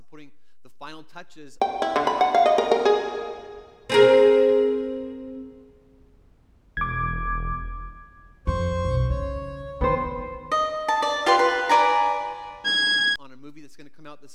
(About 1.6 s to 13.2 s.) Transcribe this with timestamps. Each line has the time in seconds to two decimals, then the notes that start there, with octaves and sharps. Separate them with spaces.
1.61 G5
1.82 E4
1.96 D3
2.07 B5
2.21 F#5
2.35 F5
2.46 D#5
2.58 A#4
2.71 A#4
2.85 G#4
3.90 C4 G#4 A#4
6.77 E1 D6 G#6
8.47 F2 C5 C#6
8.85 B1
9.10 C#3 C#5
9.81 D#3 B3 C5 G5
10.52 D#5
10.88 A5
11.02 D5
11.26 F4 G4 B4 C6
11.39 B4
11.69 B4 D5 G#5 A#5
12.65 G#6